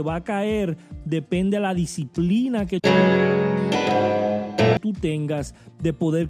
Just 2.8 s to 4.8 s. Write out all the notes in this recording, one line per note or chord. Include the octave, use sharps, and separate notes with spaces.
G2 C#3 F#3 G#3
D4 F#4 B4
D#2 G#2
F#2 A#2 A3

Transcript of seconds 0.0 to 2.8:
va a caer depende de la disciplina que